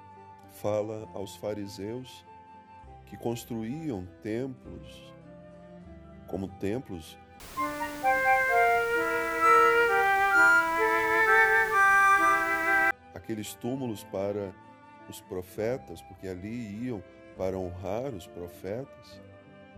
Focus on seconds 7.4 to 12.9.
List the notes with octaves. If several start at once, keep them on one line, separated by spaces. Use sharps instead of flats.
D4 C6
A#5
C5 G5
G5
A#4 F5
E4
A#4 E6
G4
E4 F6
A4
G4 E6
G4 D6
E4
G4